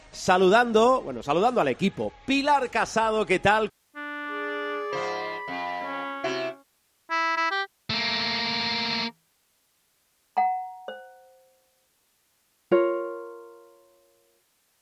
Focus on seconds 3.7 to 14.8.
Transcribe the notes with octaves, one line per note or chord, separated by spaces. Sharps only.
D4
G#4 D5
G#2 F3 C5 B5
F2
C#4
C3 E4 F#4
E4
E4
G4
A3 A#3
F#5 A#5
C5
F4 A#4 C#5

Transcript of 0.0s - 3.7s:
Saludando, bueno, saludando al equipo. Pilar Casado, ¿qué tal?